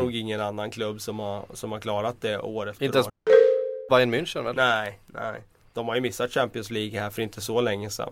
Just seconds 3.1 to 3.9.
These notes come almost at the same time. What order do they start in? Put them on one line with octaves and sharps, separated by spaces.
A4 C5 A#4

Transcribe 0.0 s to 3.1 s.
nog ingen annan klubb som har, som har klarat det år efter Inte ens år.